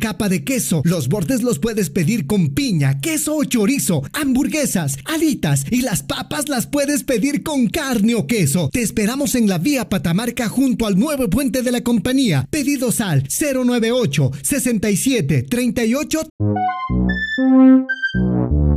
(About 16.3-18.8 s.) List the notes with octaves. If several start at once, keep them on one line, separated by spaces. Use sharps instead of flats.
G#2
F#5
C6
B1
A6
C4
G6
B1
D2